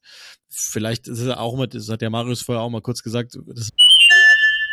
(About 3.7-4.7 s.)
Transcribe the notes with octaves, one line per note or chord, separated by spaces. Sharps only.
F#7
G7
F7
A6